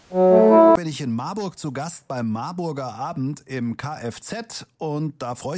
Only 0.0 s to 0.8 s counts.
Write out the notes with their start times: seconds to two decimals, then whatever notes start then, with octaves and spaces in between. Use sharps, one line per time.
0.13 F#3
0.31 A3
0.50 E4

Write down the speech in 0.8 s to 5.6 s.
bin ich in Marburg zu Gast beim Marburger Abend im Kfz und da freue